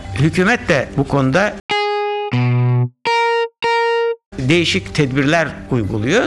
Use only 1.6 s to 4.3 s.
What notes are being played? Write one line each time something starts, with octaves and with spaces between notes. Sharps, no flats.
G#4
B2
A#4
A#4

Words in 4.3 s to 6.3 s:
değişik tedbirler uyguluyor.